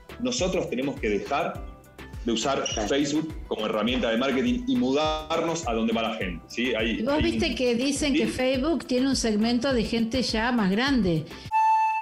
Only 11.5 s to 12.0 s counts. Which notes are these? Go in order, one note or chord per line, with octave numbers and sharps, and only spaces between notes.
A5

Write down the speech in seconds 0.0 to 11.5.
nosotros tenemos que dejar de usar Facebook como herramienta de marketing y mudarnos a donde va la gente. ¿sí? Vos viste que dicen que Facebook tiene un segmento de gente ya más grande.